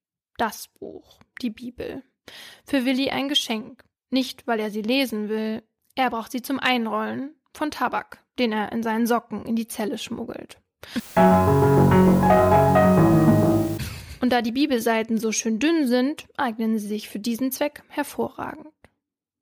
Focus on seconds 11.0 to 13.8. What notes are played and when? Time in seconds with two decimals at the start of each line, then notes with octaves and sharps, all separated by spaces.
11.17 F#3 E5 G#5
11.31 F#2
11.47 C#3
11.62 C#3
11.77 F#1
11.91 F#3
12.07 F#1
12.22 F#3 G#5
12.30 D#5 F#5
12.36 F#2
12.51 C#3 E5 G#5
12.68 F#2
12.75 D#5 F#5
12.82 F#3
12.97 A1
13.12 D#3
13.28 G#2
13.42 A1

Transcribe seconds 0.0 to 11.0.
Das Buch, die Bibel. Für Willi ein Geschenk. Nicht, weil er sie lesen will, er braucht sie zum Einrollen von Tabak, den er in seinen Socken in die Zelle schmuggelt.